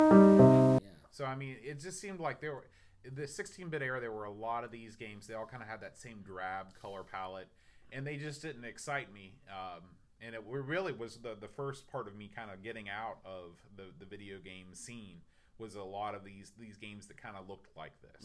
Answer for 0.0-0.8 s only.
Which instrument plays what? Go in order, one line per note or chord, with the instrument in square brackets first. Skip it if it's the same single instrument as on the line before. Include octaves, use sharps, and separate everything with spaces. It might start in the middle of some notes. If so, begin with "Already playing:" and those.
Already playing: [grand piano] D#4
G3
C3